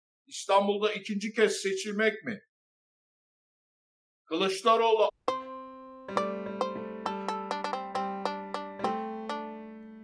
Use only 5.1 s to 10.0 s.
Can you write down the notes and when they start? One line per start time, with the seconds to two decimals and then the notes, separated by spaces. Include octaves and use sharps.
5.28 C4 C5
6.08 G3
6.16 A3 D5
6.46 G3
6.61 C5
6.76 A3
7.05 G3 A4
7.28 A4
7.51 D4
7.64 D4
7.73 C4
7.95 G3 C4
8.25 D4
8.54 D4
8.79 G3
8.84 A3 C4
9.29 D4